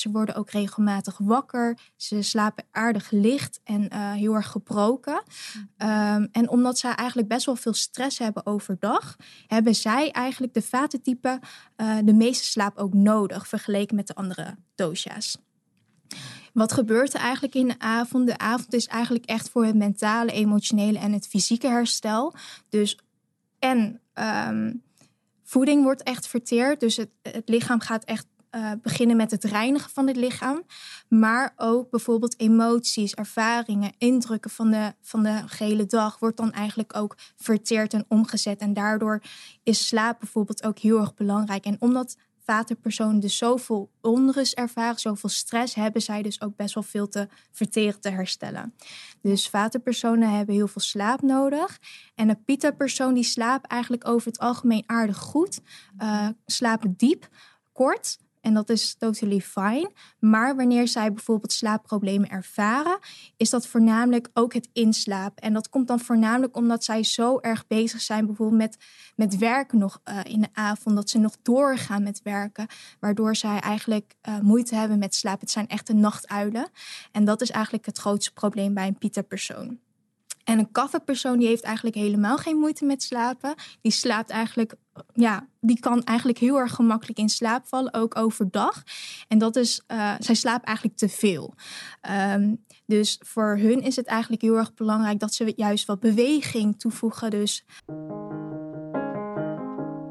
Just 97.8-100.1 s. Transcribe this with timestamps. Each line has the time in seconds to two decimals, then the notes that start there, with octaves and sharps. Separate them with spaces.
97.89 D#3
98.10 G#3
98.30 D#3
98.51 D#3
98.73 D#3
98.94 G#3 C#4
99.15 G#3
99.36 D#3 G#3 D#4
99.57 G#3 C4
99.78 D#3 C#4